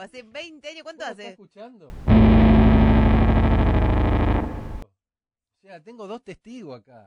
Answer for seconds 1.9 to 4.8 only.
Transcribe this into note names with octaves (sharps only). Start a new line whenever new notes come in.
D#1 G#1 A3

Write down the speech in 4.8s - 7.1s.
O sea, tengo dos testigos acá.